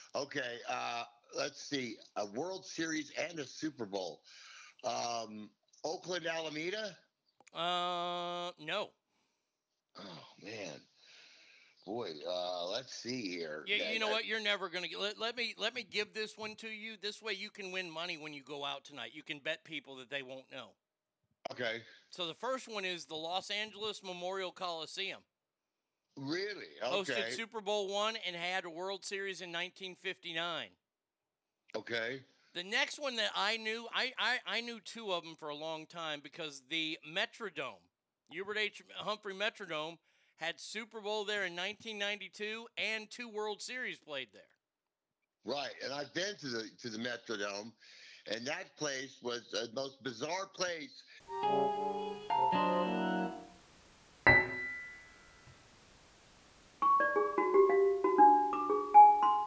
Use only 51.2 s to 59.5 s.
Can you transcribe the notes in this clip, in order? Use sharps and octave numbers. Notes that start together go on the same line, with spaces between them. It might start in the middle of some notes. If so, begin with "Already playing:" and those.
G4 A#5
C#3 G3 A3 G#4
D3 G3
A2 C3 F5 A5 A#5
F#3 D4 F4 C5 D#5
A#3 E4 F#5
B6
C#6
D5
G#4
F#4
G4
F5
F#4
D4
D6
G#4
G#5
C6